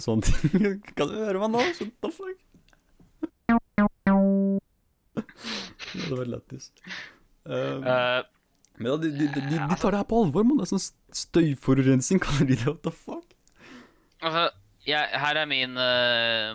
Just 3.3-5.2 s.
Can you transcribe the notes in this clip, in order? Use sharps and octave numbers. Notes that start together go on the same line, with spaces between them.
A#3
G#3
G3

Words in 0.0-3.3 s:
sånne ting. kan du høre meg nå? Shut the fuck?